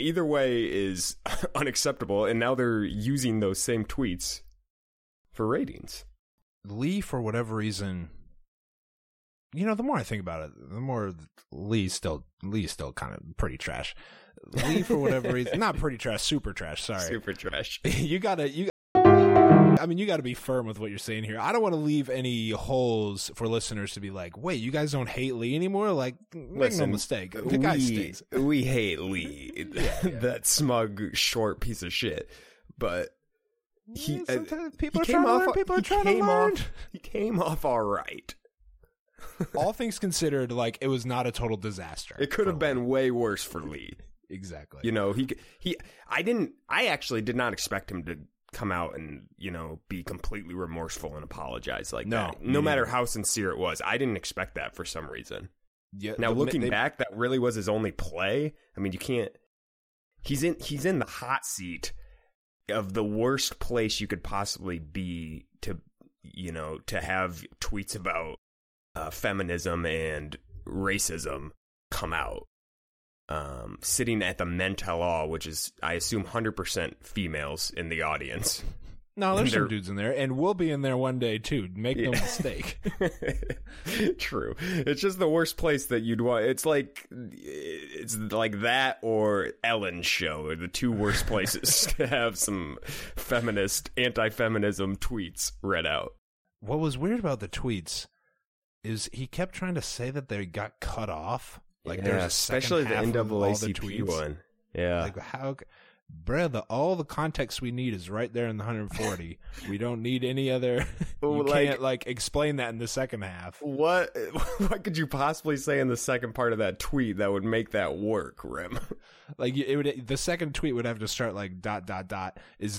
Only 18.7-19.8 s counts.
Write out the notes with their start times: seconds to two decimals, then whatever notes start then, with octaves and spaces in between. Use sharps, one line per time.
18.95 F#4
19.05 G#2 F4 G4
19.35 E4 F#4
19.49 D#3 G3